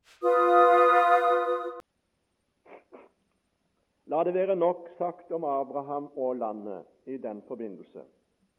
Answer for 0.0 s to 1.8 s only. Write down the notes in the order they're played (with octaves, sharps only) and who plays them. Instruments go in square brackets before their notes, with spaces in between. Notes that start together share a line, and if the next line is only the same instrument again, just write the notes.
[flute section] F4 B4 D#6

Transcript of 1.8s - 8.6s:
La det være nok sagt om Abraham og landet i den forbindelse.